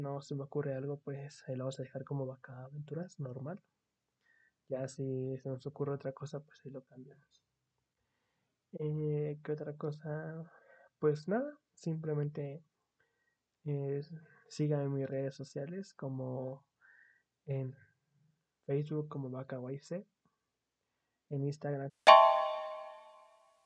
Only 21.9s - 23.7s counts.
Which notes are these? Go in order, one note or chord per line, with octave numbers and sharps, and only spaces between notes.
D#5 E5 G5 A5 C6 C#6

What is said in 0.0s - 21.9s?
no se me ocurre algo, pues ahí lo vamos a dejar como vaca aventuras, normal. Ya si se nos ocurre otra cosa, pues ahí lo cambiamos. Eh, ¿Qué otra cosa? Pues nada, simplemente eh, síganme en mis redes sociales como en Facebook como C en Instagram